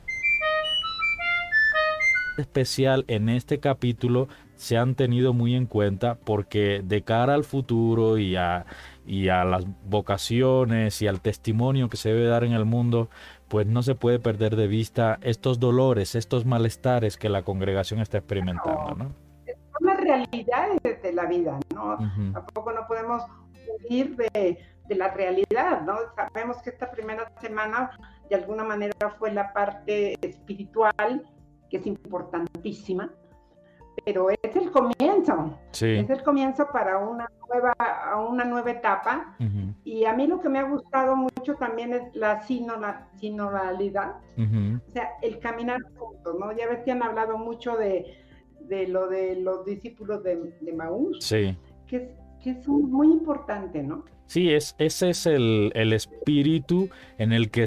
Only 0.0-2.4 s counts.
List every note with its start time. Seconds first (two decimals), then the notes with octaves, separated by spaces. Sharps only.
0.08 C7
0.23 D7
0.41 D#5
0.63 F#7
0.83 E6
1.01 D7
1.19 F5
1.51 A6
1.73 D#5
2.00 C7
2.15 F#6